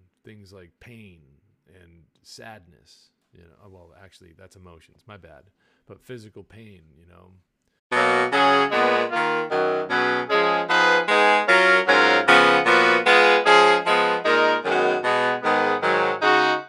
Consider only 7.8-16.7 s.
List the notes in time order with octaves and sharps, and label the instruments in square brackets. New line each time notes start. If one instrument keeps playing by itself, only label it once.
[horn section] B2 F#3 A#3
C#3 F#3 C#4 G#4
A#2 G#3 B3
D#3 A#3 F4
F#2 D#3 F#3
B2 F#3 C#4 G#4 B4
F3 G#3 C#4 G#4
F3 B3 D#4 G#4 B4
G#3 B3 D#4 G#4
F#3 C#4 F4 A#4
G#2 F#3 C#4 F4 A#4
C#3 F3 B3
A#2 F3 B3 F#4 B4
G#3 B3 F4 G#4
F3 G#3 C#4 G#4
F3 G#3 B3
A#2 G#3 D#4 A#4
F#2 D#3 G#3 B3 F#4
B2 G#3 B3
G#2 D#3 G#3 B3
G#2 D#3 F#3
C#3 G#3 D#4 F#4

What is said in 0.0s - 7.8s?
Things like pain and sadness, you know. Well, actually, that's emotions. My bad. But physical pain, you know.